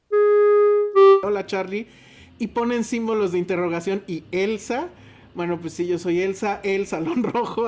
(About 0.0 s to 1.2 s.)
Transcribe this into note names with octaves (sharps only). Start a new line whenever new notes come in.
G#4
G4